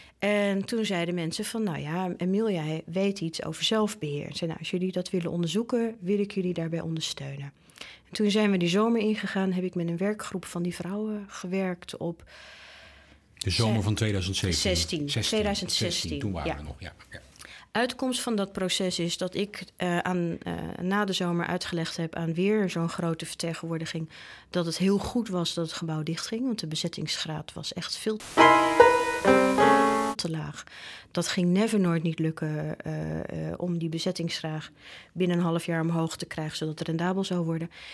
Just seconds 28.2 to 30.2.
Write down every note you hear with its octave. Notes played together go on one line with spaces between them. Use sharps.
D#4 E4 A#4 G#5 B5 C6
B4 A#5
G3 C4
A3 C#4 G#4